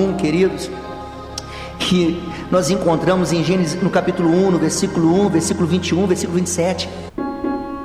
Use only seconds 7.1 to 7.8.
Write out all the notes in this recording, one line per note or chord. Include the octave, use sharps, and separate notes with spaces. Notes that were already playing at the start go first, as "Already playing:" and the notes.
C#4
C#4